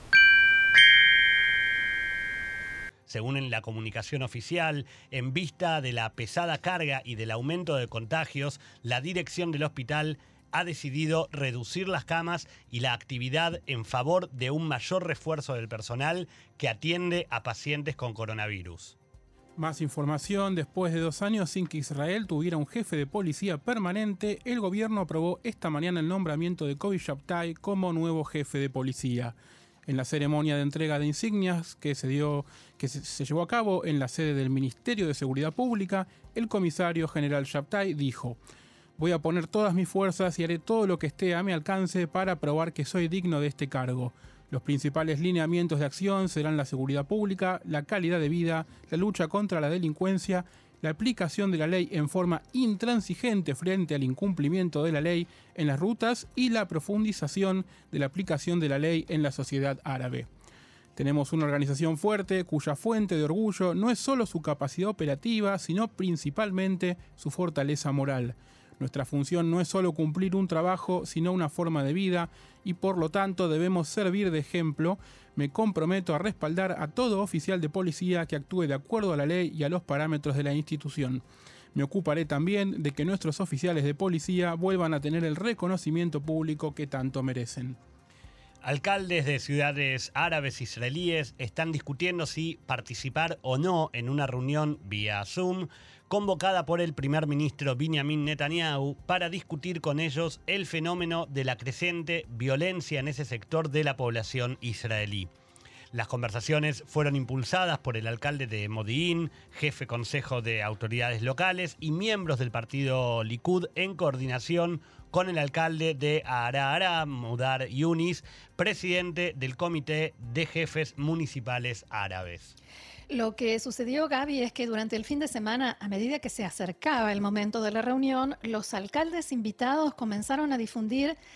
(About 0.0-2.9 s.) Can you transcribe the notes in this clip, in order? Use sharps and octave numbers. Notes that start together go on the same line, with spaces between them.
G6 D7 F#7
G#6 A#6 C7 C#7 G7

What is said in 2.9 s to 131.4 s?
Según en la comunicación oficial, en vista de la pesada carga y del aumento de contagios, la dirección del hospital ha decidido reducir las camas y la actividad en favor de un mayor refuerzo del personal que atiende a pacientes con coronavirus. Más información, después de dos años sin que Israel tuviera un jefe de policía permanente, el gobierno aprobó esta mañana el nombramiento de Kobi Shabtai como nuevo jefe de policía. En la ceremonia de entrega de insignias que se, dio, que se, llevó a cabo en la sede del Ministerio de Seguridad Pública, el comisario general Shabtai dijo, Voy a poner todas mis fuerzas y haré todo lo que esté a mi alcance para probar que soy digno de este cargo. Los principales lineamientos de acción serán la seguridad pública, la calidad de vida, la lucha contra la delincuencia, la aplicación de la ley en forma intransigente frente al incumplimiento de la ley en las rutas y la profundización de la aplicación de la ley en la sociedad árabe. Tenemos una organización fuerte cuya fuente de orgullo no es solo su capacidad operativa, sino principalmente su fortaleza moral. Nuestra función no es solo cumplir un trabajo, sino una forma de vida, y por lo tanto debemos servir de ejemplo. Me comprometo a respaldar a todo oficial de policía que actúe de acuerdo a la ley y a los parámetros de la institución. Me ocuparé también de que nuestros oficiales de policía vuelvan a tener el reconocimiento público que tanto merecen. Alcaldes de ciudades árabes israelíes están discutiendo si participar o no en una reunión vía Zoom convocada por el primer ministro Benjamin Netanyahu para discutir con ellos el fenómeno de la creciente violencia en ese sector de la población israelí. Las conversaciones fueron impulsadas por el alcalde de Modi'in, jefe consejo de autoridades locales y miembros del partido Likud en coordinación con el alcalde de Arara, Mudar Yunis, presidente del Comité de Jefes Municipales Árabes. Lo que sucedió, Gaby, es que durante el fin de semana, a medida que se acercaba el momento de la reunión, los alcaldes invitados comenzaron a difundir